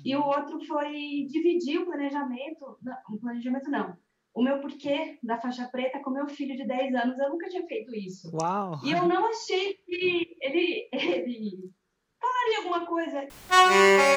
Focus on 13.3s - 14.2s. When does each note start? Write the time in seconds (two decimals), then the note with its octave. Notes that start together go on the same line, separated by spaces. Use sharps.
13.52 F#4
13.67 G3
13.98 C#4